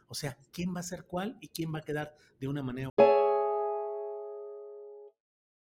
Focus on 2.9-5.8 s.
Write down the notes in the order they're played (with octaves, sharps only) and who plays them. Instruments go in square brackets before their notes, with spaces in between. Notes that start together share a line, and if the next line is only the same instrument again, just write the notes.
[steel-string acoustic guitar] G#4 C#5 E5 G#5 A5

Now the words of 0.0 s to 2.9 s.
O sea, ¿quién va a ser cuál y quién va a quedar de una manera